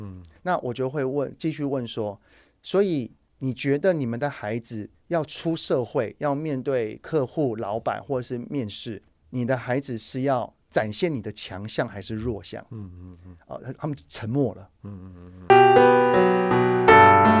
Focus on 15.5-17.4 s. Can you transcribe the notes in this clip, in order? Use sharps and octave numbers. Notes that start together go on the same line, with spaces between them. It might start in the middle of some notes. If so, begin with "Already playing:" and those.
Already playing: B2 G4
B3
F#3
B2
G2 A4
A3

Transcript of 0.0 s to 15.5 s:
嗯，那我就会问，继续问说，所以你觉得你们的孩子要出社会，要面对客户、老板或者是面试，你的孩子是要展现你的强项还是弱项？嗯嗯嗯。哦，他们沉默了。嗯嗯嗯嗯。